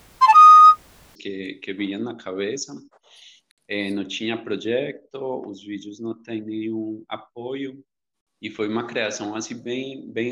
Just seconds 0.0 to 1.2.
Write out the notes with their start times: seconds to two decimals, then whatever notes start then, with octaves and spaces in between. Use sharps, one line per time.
0.21 C6
0.27 A5
0.34 D#6